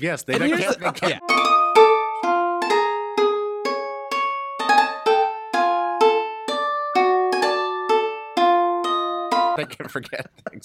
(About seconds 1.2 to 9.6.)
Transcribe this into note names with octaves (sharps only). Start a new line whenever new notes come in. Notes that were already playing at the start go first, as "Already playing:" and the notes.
Already playing: F4
D#5 C#6
D6
D#6
A4 D6
F4
A5
G#4 A#5
G#4
C#5
C#5
D#5 A5
G#5
A5
A4 G5
F4 G#5
A4
D5
F#4
G#5
D5 A5
A4
F4
D#5
F4 B5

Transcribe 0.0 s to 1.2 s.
Yes, they, they can't, the- they, can't, yeah.